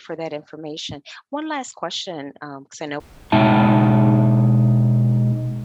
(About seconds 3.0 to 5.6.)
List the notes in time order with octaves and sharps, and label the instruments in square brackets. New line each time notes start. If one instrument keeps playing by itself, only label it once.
[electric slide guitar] B2 G#3 D#4 E5 A5